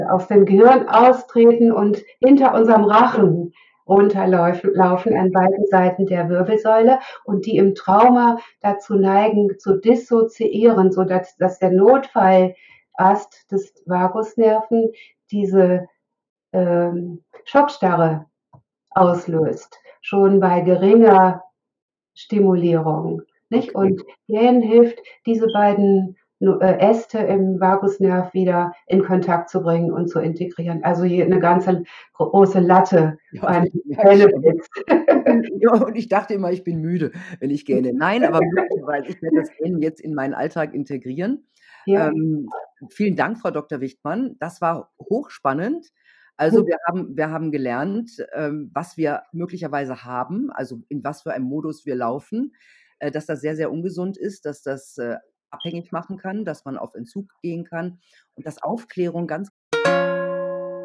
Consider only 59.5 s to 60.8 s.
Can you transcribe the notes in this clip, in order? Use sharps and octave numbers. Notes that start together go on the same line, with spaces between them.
A#4
F3 C#4 F4 C#5